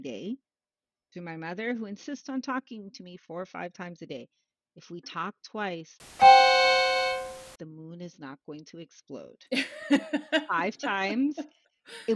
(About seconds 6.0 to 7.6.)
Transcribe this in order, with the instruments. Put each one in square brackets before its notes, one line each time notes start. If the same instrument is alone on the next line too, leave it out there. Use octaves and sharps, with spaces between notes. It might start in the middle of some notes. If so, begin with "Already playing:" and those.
[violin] C5 F#5 [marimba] G5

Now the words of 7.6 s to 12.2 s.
the moon is not going to explode. five times. It